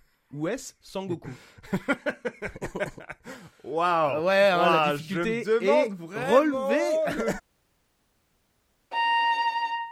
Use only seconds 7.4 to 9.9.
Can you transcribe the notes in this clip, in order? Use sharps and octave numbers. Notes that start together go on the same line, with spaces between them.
A#5